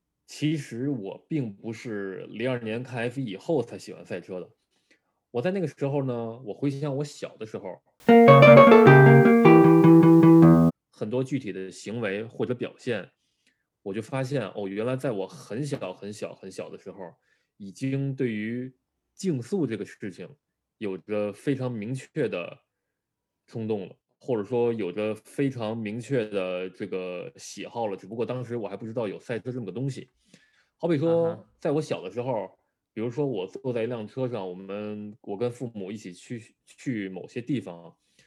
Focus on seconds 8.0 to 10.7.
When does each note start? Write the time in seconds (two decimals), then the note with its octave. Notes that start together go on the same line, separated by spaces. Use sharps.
8.09 A#3
8.28 C#3 C#5
8.42 A#3 D5
8.57 C#5
8.67 A#3 A4
8.87 C#3 G4
9.06 A#3
9.25 A#3
9.45 E3 G4
9.64 E3
9.84 E3
10.03 E3
10.23 E3
10.42 E2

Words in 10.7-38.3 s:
很多具体的行为或者表现，我就发现哦，原来在我很小很小很小的时候，已经对于竞速这个事情有着非常明确的冲动了。或者说有着非常明确的这个喜好了，只不过当时我还不知道有赛车这么个东西。好比说，在我小的时候，比如说我坐在一辆车上，我们我跟父母一起去去某些地方，